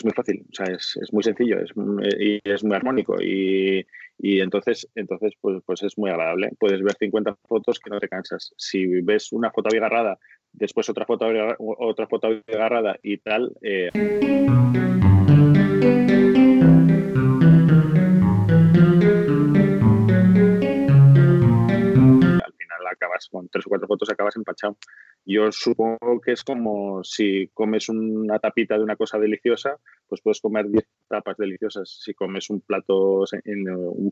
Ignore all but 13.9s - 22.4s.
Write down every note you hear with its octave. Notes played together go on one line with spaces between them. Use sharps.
G#3
C#4
B2
F#3
G2
D3
G3
B3
G3
C4
E3
G3
C3
E3
D#3
F#3
G#2
E3
F3
G#3
D3
G3
A2
F#3
G#3
C#4
C#3
F3
A#2
G3
C3
F3